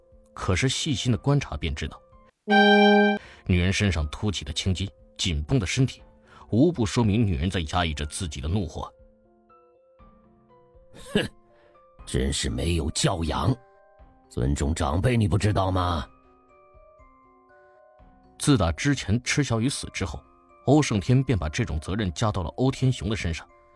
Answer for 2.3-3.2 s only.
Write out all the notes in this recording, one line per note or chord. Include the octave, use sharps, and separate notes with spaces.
G#3 G5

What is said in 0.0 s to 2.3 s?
可是细心的观察便知道，